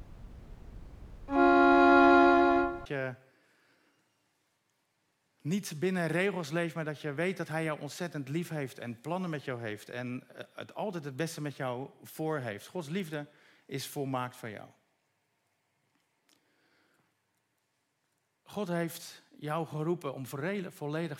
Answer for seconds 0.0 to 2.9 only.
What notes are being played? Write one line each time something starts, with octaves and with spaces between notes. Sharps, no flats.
C#4 F4